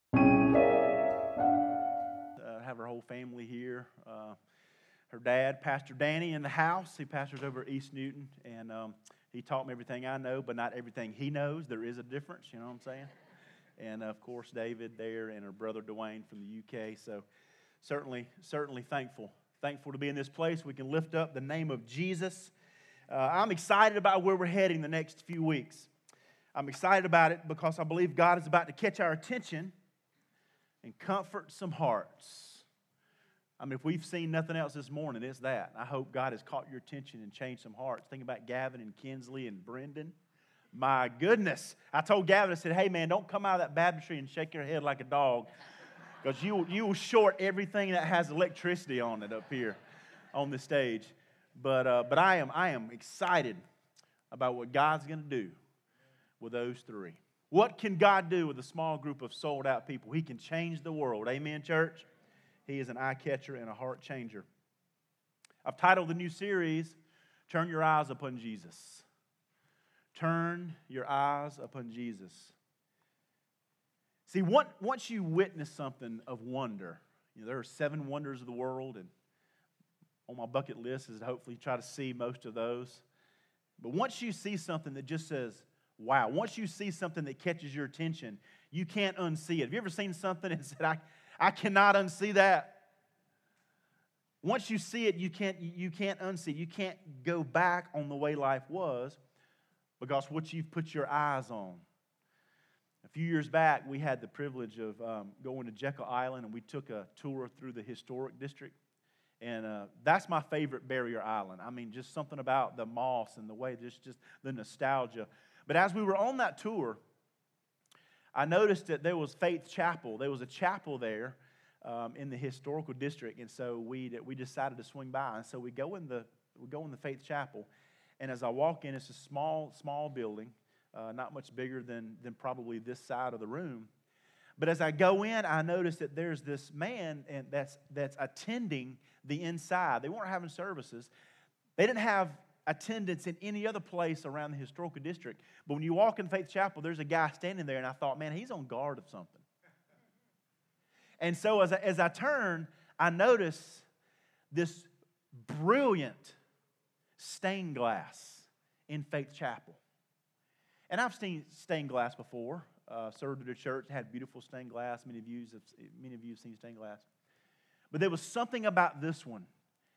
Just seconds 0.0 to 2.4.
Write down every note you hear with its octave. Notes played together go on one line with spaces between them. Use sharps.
C2 C#4 E4 G#4 G5 D#7
G#4 A#4 C#5 D5 E5 F5
D4 F5 F#5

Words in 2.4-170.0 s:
Uh, have her whole family here. Her dad, Pastor Danny, in the house. He pastors over East Newton, and um, he taught me everything I know, but not everything he knows. There is a difference, you know what I'm saying? And of course, David there, and her brother Dwayne from the UK. So, certainly, certainly thankful, thankful to be in this place. We can lift up the name of Jesus. Uh, I'm excited about where we're heading the next few weeks. I'm excited about it because I believe God is about to catch our attention and comfort some hearts. I mean, if we've seen nothing else this morning, it's that. I hope God has caught your attention and changed some hearts. Think about Gavin and Kinsley and Brendan. My goodness. I told Gavin, I said, hey, man, don't come out of that baptistry and shake your head like a dog because you, you will short everything that has electricity on it up here on the stage. But, uh, but I, am, I am excited about what God's going to do with those three. What can God do with a small group of sold out people? He can change the world. Amen, church? He is an eye catcher and a heart changer. I've titled the new series, Turn Your Eyes Upon Jesus. Turn your eyes upon Jesus. See, once you witness something of wonder, you know, there are seven wonders of the world, and on my bucket list is to hopefully try to see most of those. But once you see something that just says, wow, once you see something that catches your attention, you can't unsee it. Have you ever seen something and said, I, I cannot unsee that. Once you see it, you can't, you can't unsee. You can't go back on the way life was because what you've put your eyes on. A few years back, we had the privilege of um, going to Jekyll Island and we took a tour through the historic district. And uh, that's my favorite barrier island. I mean, just something about the moss and the way, just, just the nostalgia. But as we were on that tour, I noticed that there was Faith Chapel. There was a chapel there um, in the historical district, and so we we decided to swing by. And so we go in the we go in the Faith Chapel, and as I walk in, it's a small small building, uh, not much bigger than than probably this side of the room. But as I go in, I notice that there's this man and that's that's attending the inside. They weren't having services. They didn't have attendance in any other place around the historical district. But when you walk in Faith Chapel, there's a guy standing there, and I thought, man, he's on guard of something. And so as I, as I turn, I notice this brilliant stained glass in Faith Chapel. And I've seen stained glass before. Uh, served at a church had beautiful stained glass. Many of you have, many of you have seen stained glass. But there was something about this one